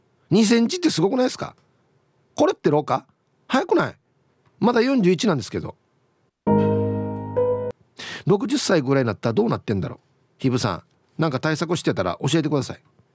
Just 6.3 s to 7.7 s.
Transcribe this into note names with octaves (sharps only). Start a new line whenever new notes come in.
G#1 G#2 D#3 G#3 D#4 A#4
B4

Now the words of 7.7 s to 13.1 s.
60歳ぐらいになったらどうなってんだろう？ひぶさん。なんか対策してたら教えてください。